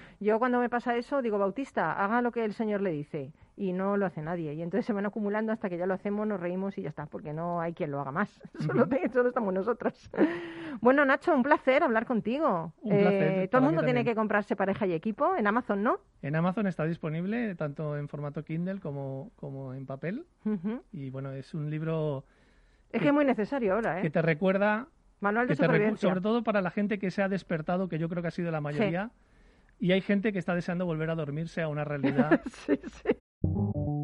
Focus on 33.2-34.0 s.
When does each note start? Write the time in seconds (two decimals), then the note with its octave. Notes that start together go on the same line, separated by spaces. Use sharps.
33.43 F#2 D#3
33.55 G#2 D#3 G3 G#3
33.74 D2 G2 D3 D4
33.87 D3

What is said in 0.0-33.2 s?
yo cuando me pasa eso digo, Bautista, haga lo que el Señor le dice y no lo hace nadie. Y entonces se van acumulando hasta que ya lo hacemos, nos reímos y ya está, porque no hay quien lo haga más. Solo, te- solo estamos nosotros. bueno, Nacho, un placer hablar contigo. Un placer, Eh, todo el mundo tiene que comprarse pareja y equipo en Amazon, ¿no? En Amazon está disponible tanto en formato Kindle como, como en papel. Y bueno, es un libro Es que es muy necesario ahora, ¿eh? que te recuerda, Manual de supervivencia. sobre todo para la gente que se ha despertado, que yo creo que ha sido la mayoría. Y hay gente que está deseando volver a dormirse a una realidad, Sí, sí.